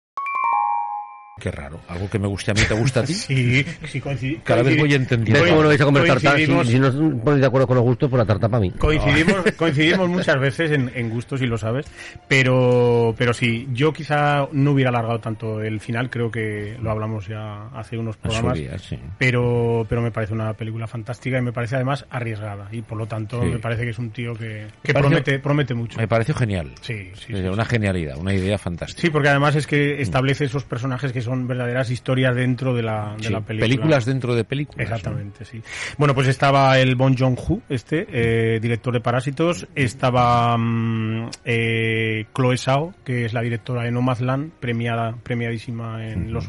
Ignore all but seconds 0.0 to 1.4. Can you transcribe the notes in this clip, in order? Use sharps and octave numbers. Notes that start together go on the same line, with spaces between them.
C#6
D7
C6
A#5
G#5